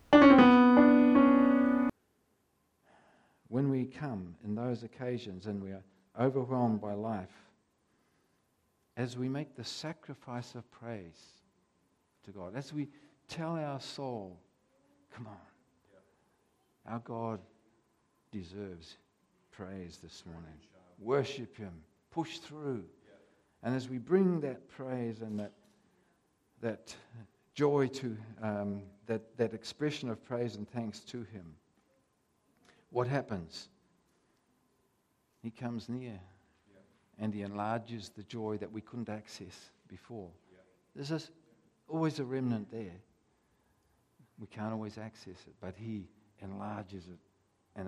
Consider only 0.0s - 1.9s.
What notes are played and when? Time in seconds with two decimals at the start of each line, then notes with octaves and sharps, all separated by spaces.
0.13 D4
0.22 C#4
0.30 C4
0.38 B3
0.77 D4
1.15 C#4